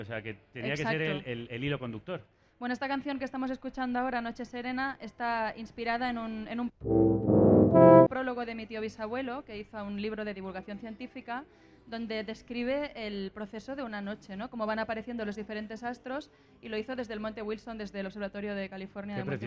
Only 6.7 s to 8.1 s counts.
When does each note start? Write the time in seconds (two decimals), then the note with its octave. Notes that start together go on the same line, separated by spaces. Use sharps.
6.83 C2 A2
7.24 B1 E2 G#2 B2 D#3 A3
7.72 B1 F2 C3 F3 C4 E4